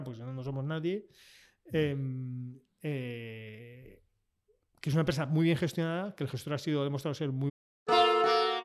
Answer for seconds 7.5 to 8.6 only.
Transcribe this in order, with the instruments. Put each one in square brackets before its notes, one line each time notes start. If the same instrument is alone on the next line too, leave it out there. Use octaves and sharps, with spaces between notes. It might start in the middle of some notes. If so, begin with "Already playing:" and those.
[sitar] A#3 F4 [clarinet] A4
[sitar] A#3 F#4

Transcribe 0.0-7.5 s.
porque si no, no somos nadie. Em, eh, que es una empresa muy bien gestionada, que el gestor ha sido demostrado ser muy